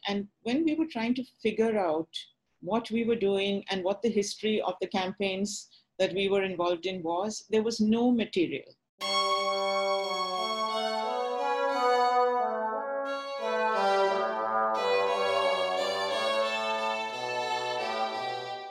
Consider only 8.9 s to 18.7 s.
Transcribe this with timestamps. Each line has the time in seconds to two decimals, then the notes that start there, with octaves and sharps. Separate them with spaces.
9.00 G3 C#6
9.34 G3 C#6
10.02 F#3 C#6
10.36 A3 C#6
10.70 A3 F#5
11.03 B3 C#5
11.37 C#4 B4
11.71 B3 F#5
12.05 B3
12.39 A3
12.72 C#4
13.06 C#5
13.39 A3 B4
13.74 G3 G4
14.07 A2
14.41 A2
14.75 G2 B4
15.08 G2 C#5
15.43 F#2
15.77 G2 D5
16.10 A2 C#5
16.44 A4
16.78 A4
17.12 B2 A4
17.46 B2
17.79 A2 G4
18.13 B2 G4